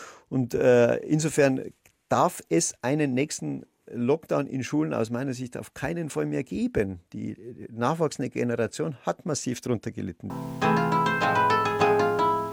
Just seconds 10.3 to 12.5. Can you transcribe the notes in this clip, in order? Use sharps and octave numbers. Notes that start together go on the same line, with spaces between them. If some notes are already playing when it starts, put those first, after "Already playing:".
Already playing: C3 E3 A3 C4
C3 E3 A3 C4 G#4
F4
E4
C5
A2 F3 G#3 C4 C5
B4
A4
G#4
A2 F3 G#3 C4 G#4
F4
E4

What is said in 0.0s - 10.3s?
Und äh, insofern darf es einen nächsten Lockdown in Schulen aus meiner Sicht auf keinen Fall mehr geben. Die nachwachsende Generation hat massiv darunter gelitten.